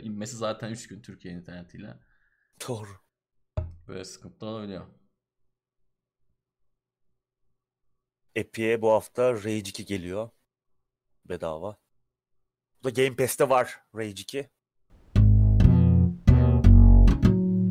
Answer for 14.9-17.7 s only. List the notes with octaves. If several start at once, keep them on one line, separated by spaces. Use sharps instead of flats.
G#1
F2 B2
D#2 B2
F#1
C#4 D#4
A2 F#3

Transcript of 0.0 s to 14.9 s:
İnmesi zaten 3 gün Türkiye internetiyle. Doğru. Böyle sıkıntılar oluyor. Epic'e bu hafta Rage 2 geliyor. Bedava. Bu da Game Pass'te var Rage 2.